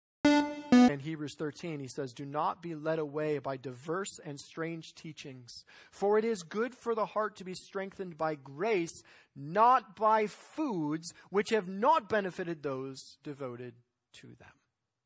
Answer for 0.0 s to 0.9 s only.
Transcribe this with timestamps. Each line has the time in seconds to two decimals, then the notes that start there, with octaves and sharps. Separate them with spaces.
0.25 D4
0.72 B3